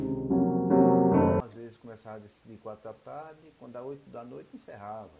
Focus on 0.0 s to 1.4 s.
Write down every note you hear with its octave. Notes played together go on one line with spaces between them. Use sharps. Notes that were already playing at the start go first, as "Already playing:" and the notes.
Already playing: C#2 C3 D#3
F2 C3 F#3 A#3 C#4
F2 C3 F#3 A#3 C#4
F#1 F#2 D#3 A3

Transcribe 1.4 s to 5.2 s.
às vezes começava de quatro da tarde, quando dá oito da noite encerrava